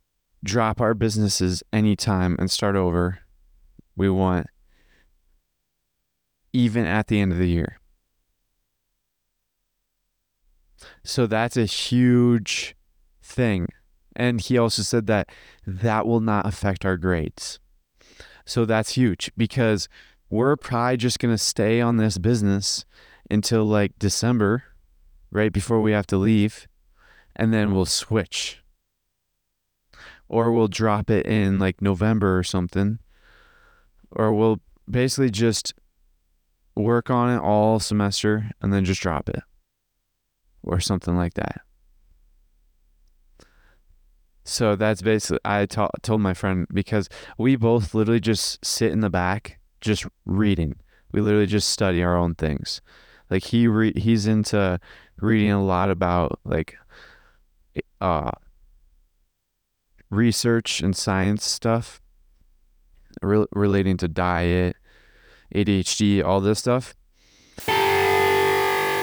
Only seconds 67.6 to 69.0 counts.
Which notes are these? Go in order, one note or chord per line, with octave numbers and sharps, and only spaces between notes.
G4 A4